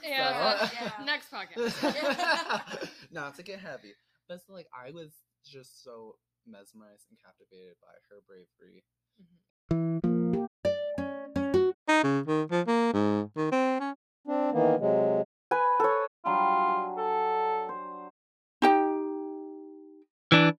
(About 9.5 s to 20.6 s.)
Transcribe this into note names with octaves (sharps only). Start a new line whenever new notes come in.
E3
F3 A#3
G4
D5
C#4
C#4
F#4
D#4
C#3
D#3
F3
A#3
G#2
D#3
C4
C#4
C4 D4
D#3 E3 A#3 B3
C3 F#3 G#3
B4 G#5
A4 C#5
F#3 G3 D4 F4
G#5
A4
C5
D#4 G4 G5
E3 D4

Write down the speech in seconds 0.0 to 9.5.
Yeah. so- Yeah. Next podcast. Not to get heavy, but it's like I was just so mesmerized and captivated by her bravery Mhm.